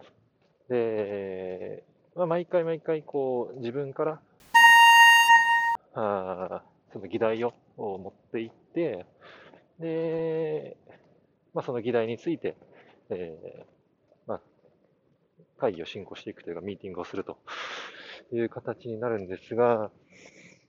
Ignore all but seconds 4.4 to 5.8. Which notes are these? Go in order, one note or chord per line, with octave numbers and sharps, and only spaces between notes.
A#5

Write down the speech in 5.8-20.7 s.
あその議題を持っていって、で、まあ、その議題について、えー、まあ、会議を進行していくというか、ミーティングをするという形になるんですが、